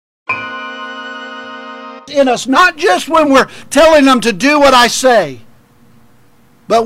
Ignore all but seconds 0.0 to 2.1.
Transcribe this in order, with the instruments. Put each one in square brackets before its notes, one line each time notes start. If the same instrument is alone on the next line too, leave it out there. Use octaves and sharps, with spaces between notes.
[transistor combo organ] A#3 C4 D#5 [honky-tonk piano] C6 [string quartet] F#6 [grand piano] D7 D#7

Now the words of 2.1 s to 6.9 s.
in us, not just when we're telling them to do what I say, but